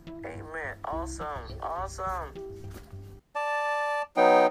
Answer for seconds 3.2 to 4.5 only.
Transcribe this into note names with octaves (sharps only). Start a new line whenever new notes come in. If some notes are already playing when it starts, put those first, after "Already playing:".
D5 A5
F#3 B3 D#4 G5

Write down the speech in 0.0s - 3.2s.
Amen. Awesome. Awesome.